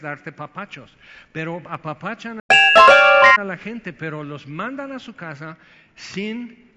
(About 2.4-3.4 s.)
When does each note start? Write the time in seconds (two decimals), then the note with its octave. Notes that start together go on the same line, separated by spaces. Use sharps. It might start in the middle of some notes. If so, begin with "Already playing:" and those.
2.50 G5 G#6 E7 F7
2.76 E5 A5 C6
2.87 C#5 D5 G5 F6 D7
3.22 C6 A#6 C7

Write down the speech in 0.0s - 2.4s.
darte papachos. Pero apapachan